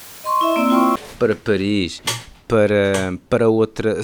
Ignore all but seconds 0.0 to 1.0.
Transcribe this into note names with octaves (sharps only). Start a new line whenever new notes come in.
D#5 C6 C#6
E4 E5
A#3 C4 D5 E6
F4 C5 G5 C6 C#6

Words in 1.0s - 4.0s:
para Paris, para, para outra